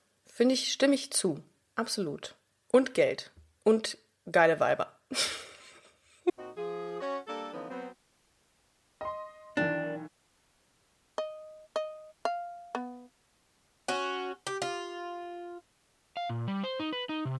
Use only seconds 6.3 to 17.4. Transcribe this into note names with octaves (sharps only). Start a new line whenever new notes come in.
A#2 C4 D#4 F#4
F3 G#4
C#4 F#4 C#5
G3 A#3 D4 A4
D3 E3 F3 B3 C#4 D#4
F#3 B3 C4
D#5 C6
B1 D#3 E3 D4
D#5
D#5
F5
B3
C#4 F#4
G4
F4
F5
A#2
G3
C5
D#4
B4
D#4
C3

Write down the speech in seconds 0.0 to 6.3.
Finde ich, stimme ich zu. Absolut. Und Geld. Und geile Weiber.